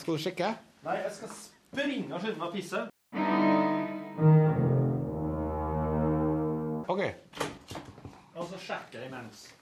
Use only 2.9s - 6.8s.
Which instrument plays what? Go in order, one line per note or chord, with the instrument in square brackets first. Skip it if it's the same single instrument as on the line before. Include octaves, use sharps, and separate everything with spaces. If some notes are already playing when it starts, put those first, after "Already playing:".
[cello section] D3 G3 B3 D#4 E4
[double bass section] D#3
F1
D#2